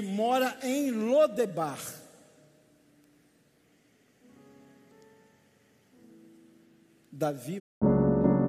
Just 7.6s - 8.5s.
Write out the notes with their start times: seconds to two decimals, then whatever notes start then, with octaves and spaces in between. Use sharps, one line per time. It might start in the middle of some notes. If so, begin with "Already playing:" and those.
7.82 C#2 C#3 F#3 A#3 D4
8.24 C#3 F#3 A#3 D4